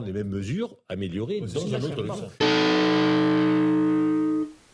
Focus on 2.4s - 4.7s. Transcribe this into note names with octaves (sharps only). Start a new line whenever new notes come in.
D#4 A4